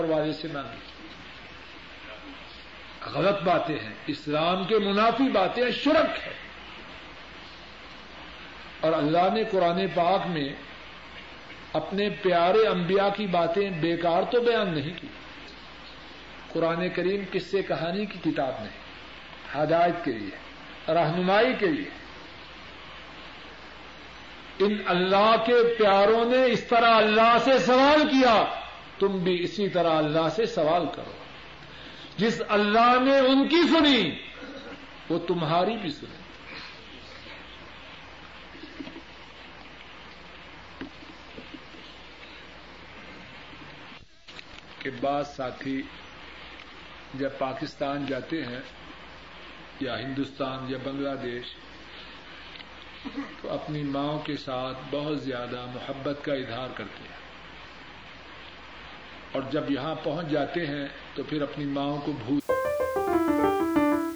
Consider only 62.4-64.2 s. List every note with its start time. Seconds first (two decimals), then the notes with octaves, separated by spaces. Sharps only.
62.49 C5
62.65 D5
62.80 C5
62.96 G4
63.07 F4
63.13 E4
63.28 D4
63.38 A4
63.44 G4
63.60 E4
63.76 D4
63.92 E4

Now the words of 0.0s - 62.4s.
والے سے مانگی؟ غلط باتیں ہیں، اسلام کے منافی باتیں شرک ہے۔ اور اللہ نے قرآن پاک میں اپنے پیارے انبیاء کی باتیں بیکار تو بیان نہیں کی۔ قرآن کریم کس سے کہانی کی کتاب نہیں، ہدایت کے لیے، رہنمائی کے لیے۔ ان اللہ کے پیاروں نے اس طرح اللہ سے سوال کیا، تم بھی اسی طرح اللہ سے سوال کرو۔ جس اللہ نے ان کی سنی، وہ تمہاری بھی سنی۔ کے بعد ساتھی جب پاکستان جاتے ہیں یا ہندوستان یا بنگلہ دیش، تو اپنی ماں کے ساتھ بہت زیادہ محبت کا اظہار کرتے ہیں۔ اور جب یہاں پہنچ جاتے ہیں تو پھر اپنی ماں کو بھول